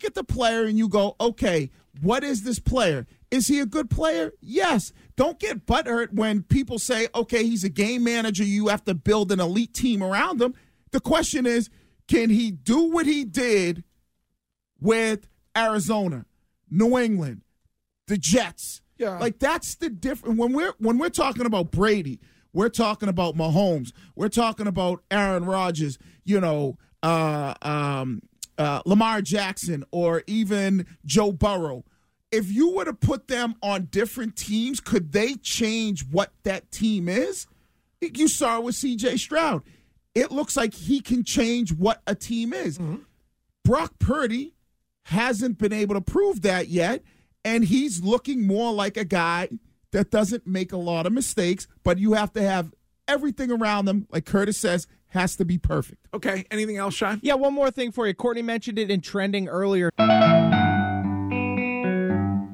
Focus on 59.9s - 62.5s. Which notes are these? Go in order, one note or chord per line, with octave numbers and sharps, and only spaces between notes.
A2 E5
F#5
E5
E3
G2 F#5
G2
G2
B3
B3
F#3
G2